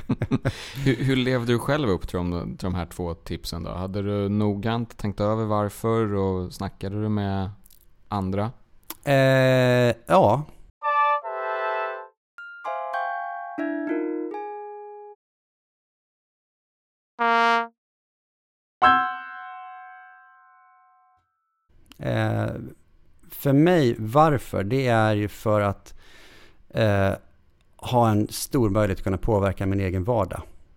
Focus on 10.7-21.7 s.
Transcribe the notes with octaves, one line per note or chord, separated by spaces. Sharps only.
D5 A5 D6
G4 A4 B4 C5 E5 A5
F6
C5 E5 F5 G#5 C6 D6
F5 G5 G#5 C#6 G6
D4 E4 E5 G#6
D#4 F4 A#4
G#4 G#5
A#3
F#5 C6 E6 G6 G#6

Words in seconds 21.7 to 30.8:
Eh, för mig, varför? Det är ju för att eh, ha en stor möjlighet att kunna påverka min egen vardag.